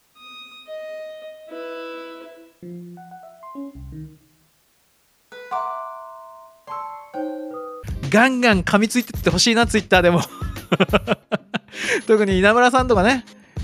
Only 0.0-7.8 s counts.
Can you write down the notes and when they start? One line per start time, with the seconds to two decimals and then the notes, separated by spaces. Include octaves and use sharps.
0.18 D#6
0.67 D#5
1.49 E4 B4
2.62 F3
2.97 F#5
3.11 F#5
3.23 E5
3.43 C6
3.55 C#4
3.75 C2
3.92 D#3
5.32 B4
5.51 E5 F#5 A#5 C6 D6
6.67 D5 A5 C6 C#6 E6
7.14 D#4 C5 C#5 G5
7.51 B4 D#6